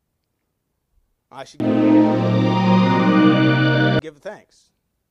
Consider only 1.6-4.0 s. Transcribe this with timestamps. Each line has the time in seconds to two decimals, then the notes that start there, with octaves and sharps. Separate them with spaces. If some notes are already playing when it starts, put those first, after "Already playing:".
Already playing: A#2 A3 C4 D#4
2.05 A#2 F#3 C4 A#5 D6
2.42 C6 D#6
2.79 C3 G3 A#3 D#4 D6 F#6